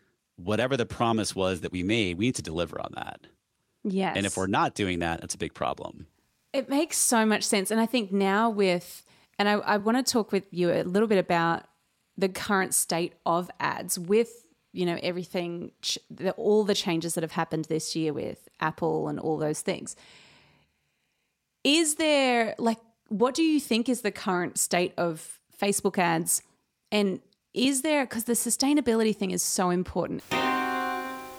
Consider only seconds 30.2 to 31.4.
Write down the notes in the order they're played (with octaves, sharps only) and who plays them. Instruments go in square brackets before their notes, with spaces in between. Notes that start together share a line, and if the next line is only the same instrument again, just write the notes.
[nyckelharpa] C4 [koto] D#4 G4 C5 [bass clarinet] F#4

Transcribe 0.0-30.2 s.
whatever the promise was that we made, we need to deliver on that. Yes. And if we're not doing that, that's a big problem. It makes so much sense. And I think now with, and I, I want to talk with you a little bit about the current state of ads with, you know, everything, ch- the, all the changes that have happened this year with Apple and all those things. Is there, like, what do you think is the current state of Facebook ads? And is there, because the sustainability thing is so important.